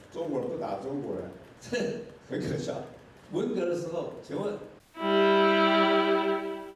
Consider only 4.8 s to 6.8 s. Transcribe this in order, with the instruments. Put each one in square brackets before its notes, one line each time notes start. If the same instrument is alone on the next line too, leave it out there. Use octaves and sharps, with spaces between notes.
[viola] G3 E4